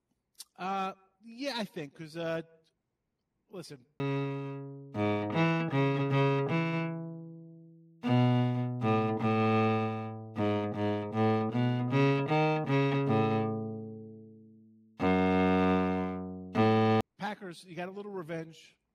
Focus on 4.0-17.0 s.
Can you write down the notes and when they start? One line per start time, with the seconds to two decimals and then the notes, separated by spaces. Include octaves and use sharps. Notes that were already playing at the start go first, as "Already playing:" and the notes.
Already playing: C#3
4.95 G#2
5.33 E3
5.71 C#3
6.11 C#3
6.50 E3
8.04 B2
8.82 A2
9.20 A2
10.36 G#2
10.75 G#2
11.14 A2
11.52 B2
11.91 C#3
12.29 D#3
12.67 C#3
13.07 A2
15.00 F#2
16.55 A2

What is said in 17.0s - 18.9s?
Packers, you got a little revenge.